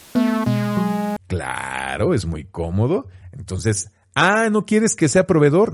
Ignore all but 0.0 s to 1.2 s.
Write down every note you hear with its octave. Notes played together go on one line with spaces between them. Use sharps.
A3 B3
B2 G#3
F#3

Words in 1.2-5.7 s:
Claro, es muy cómodo. Entonces, ah, ¿no quieres que sea proveedor?